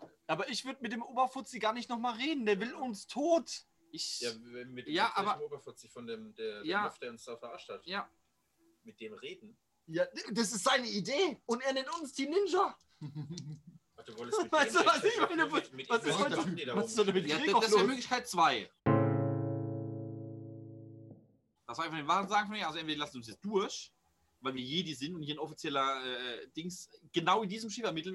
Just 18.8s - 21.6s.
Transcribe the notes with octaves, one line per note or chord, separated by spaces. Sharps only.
A2 C#3 C4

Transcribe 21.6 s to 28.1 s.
Das war einfach den Wahren sagen von mir, also entweder lasst uns jetzt durch, weil wir Jedi sind und hier ein offizieller äh, Dings genau in diesem Schiff ermitteln.